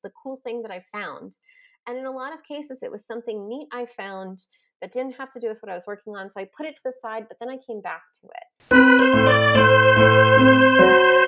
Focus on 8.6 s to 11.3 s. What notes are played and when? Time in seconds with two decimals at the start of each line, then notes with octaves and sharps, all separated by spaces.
8.71 C4 B4
8.99 C5
9.13 A2
9.27 D5
9.54 A2 C5
9.96 A2
10.37 C4
10.79 F#3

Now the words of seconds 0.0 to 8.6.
The cool thing that I found. And in a lot of cases, it was something neat I found that didn't have to do with what I was working on. So I put it to the side, but then I came back to it